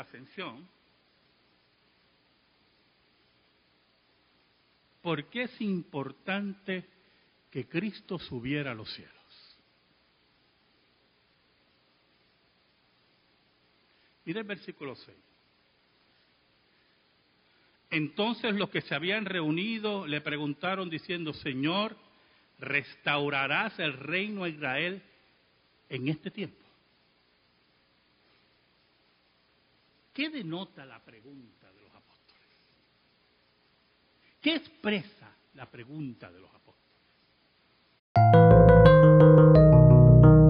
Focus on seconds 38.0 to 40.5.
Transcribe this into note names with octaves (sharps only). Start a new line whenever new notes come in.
A2 F5
E3 B4
A#1 C5
A#1 B4
D#3 C5
D#3
D#3 B4
D#3
B1 D#5
B2
B2
B1
D#3